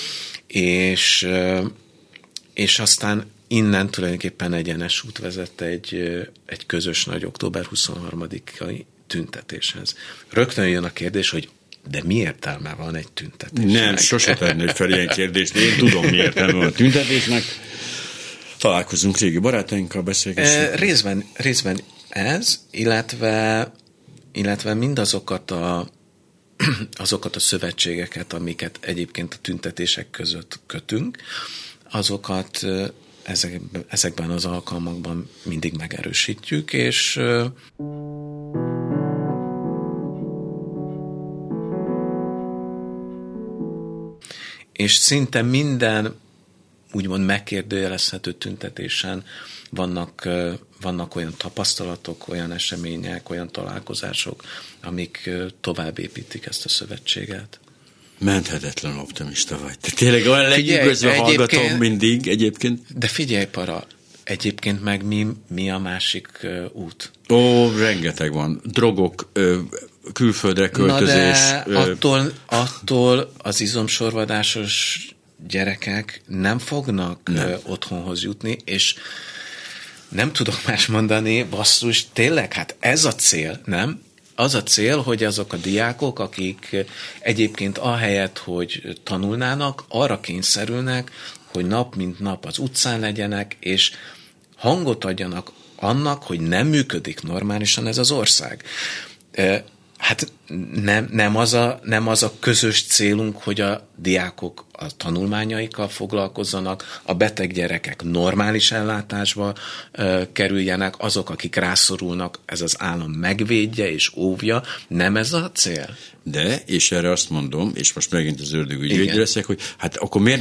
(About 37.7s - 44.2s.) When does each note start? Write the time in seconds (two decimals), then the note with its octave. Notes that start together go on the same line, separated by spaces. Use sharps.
37.79 D3
38.54 B2 E3
38.90 D3 F#3
39.28 F#3 B3
39.64 E3 A3
40.02 D3 F#3
40.21 E3 A3
40.75 D3 F#3
41.50 E3 A3
41.72 F#3
41.79 A3
41.86 F#3 B3
43.35 A3
43.48 F#3
43.59 E3 A3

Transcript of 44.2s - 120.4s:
és szinte minden úgymond megkérdőjelezhető tüntetésen vannak, vannak olyan tapasztalatok, olyan események, olyan találkozások, amik tovább építik ezt a szövetséget. Menthetetlen optimista vagy. Te tényleg olyan lenyűgözve hallgatom mindig egyébként. De figyelj, para, egyébként meg mi, mi a másik ö, út? Ó, rengeteg van. Drogok, ö, külföldre költözés. Na de attól, attól az izomsorvadásos gyerekek nem fognak nem. otthonhoz jutni, és nem tudok más mondani, basszus, tényleg, hát ez a cél, nem? Az a cél, hogy azok a diákok, akik egyébként ahelyett, hogy tanulnának, arra kényszerülnek, hogy nap mint nap az utcán legyenek, és hangot adjanak annak, hogy nem működik normálisan ez az ország. Hát nem, nem, az a, nem az a közös célunk, hogy a diákok a tanulmányaikkal foglalkozzanak, a beteg gyerekek normális ellátásba ö, kerüljenek, azok, akik rászorulnak, ez az állam megvédje és óvja. Nem ez a cél? De, és erre azt mondom, és most megint az ördögügy leszek, hogy hát akkor miért